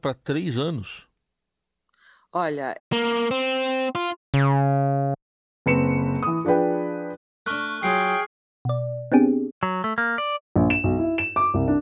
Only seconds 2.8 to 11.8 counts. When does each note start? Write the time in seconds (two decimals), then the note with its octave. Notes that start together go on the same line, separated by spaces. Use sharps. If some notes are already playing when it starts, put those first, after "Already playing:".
2.92 A#3
3.31 C4
3.95 F4
4.34 C#3
5.66 F#1 C4 B4 C#7 E7
6.23 E3 D#6
6.45 F3 D4 G#4 B4 G5
7.46 A3 D4 C#6 F6 F#6
7.83 F#3 F4 G#4 G5 C7
8.65 B2 D5
9.12 B3 C4 D4 G4 G#4
9.63 F#3
9.84 A3
9.98 A#3
10.18 D5
10.56 A#1
10.70 E7
10.84 B1
10.99 E4
11.18 E7
11.36 D6
11.54 C2
11.68 D4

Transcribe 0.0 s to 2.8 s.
para 3 anos. Olha,